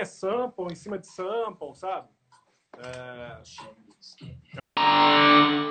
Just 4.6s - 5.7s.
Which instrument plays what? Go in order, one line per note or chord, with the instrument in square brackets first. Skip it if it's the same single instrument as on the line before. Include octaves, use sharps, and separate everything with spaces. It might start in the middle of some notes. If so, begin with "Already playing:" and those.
[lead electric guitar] D3 A#5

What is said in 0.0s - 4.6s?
sample, em cima de sample, sabe? É, é